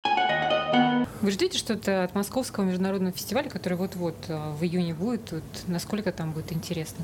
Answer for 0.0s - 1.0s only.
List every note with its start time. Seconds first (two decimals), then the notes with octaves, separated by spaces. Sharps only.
0.05 G#5
0.17 F#5
0.29 D#2 D#5
0.42 F#5
0.50 D#5
0.72 D#3 B3 F#5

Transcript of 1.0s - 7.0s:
Вы ждете что-то от Московского международного фестиваля, который вот-вот э, в июне будет? Вот насколько там будет интересно?